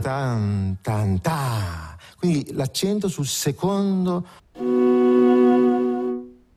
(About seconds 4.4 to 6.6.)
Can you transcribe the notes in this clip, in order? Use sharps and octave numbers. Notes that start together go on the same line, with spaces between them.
B3 F#4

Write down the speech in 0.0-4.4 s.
tan tan ta. Quindi l'accento sul secondo